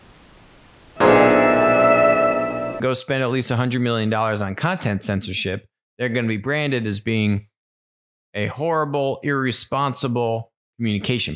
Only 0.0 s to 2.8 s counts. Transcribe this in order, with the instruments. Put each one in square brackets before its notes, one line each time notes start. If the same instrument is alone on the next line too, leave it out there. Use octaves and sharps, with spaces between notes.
[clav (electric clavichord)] B1 A#2 [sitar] D3 [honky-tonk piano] G#4 A#4 C5 [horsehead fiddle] D5 E5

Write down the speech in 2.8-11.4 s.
go spend at least $100 million on content censorship, they're going to be branded as being a horrible, irresponsible communication